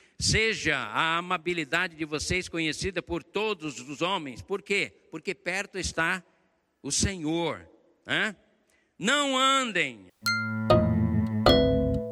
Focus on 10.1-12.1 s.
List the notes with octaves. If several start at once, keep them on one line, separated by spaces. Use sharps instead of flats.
A2 F6 C7
F2 A#2 E3 F3 D#4 D#5
G#1 D2 G#2 F3 C4 B4 D5 E5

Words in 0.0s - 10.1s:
Seja a amabilidade de vocês conhecida por todos os homens. Por quê? Porque perto está o Senhor. Né? Não andem.